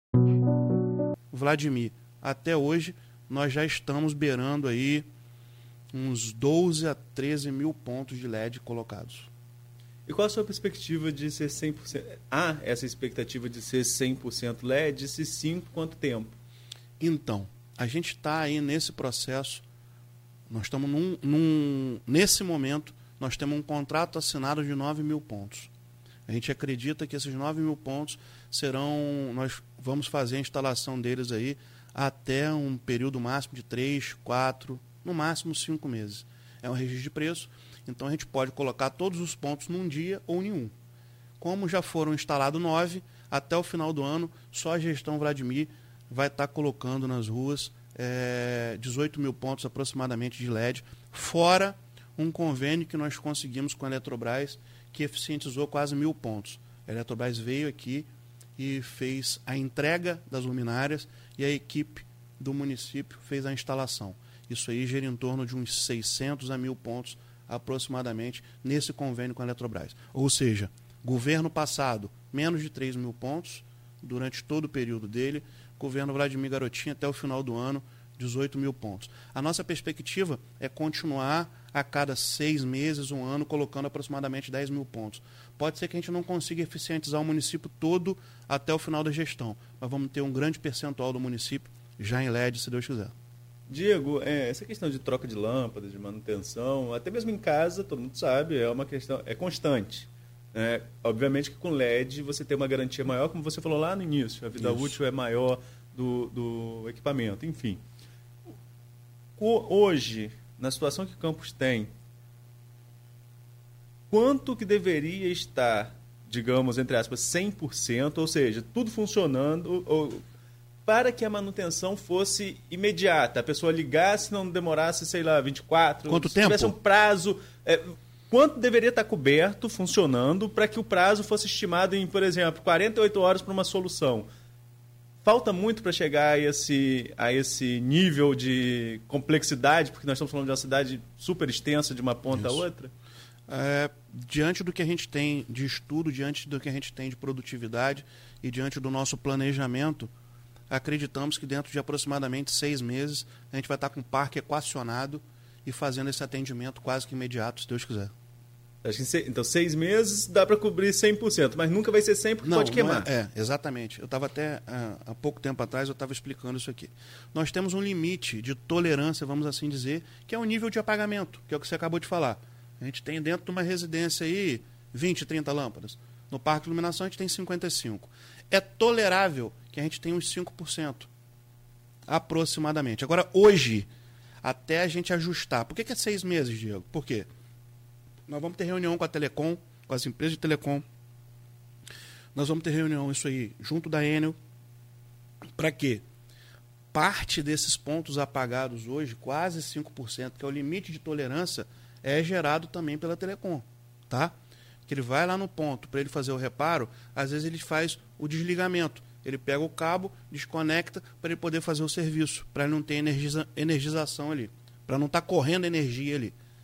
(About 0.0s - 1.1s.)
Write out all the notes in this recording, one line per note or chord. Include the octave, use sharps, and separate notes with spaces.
B2 F#3
B3 D4
F#3
D4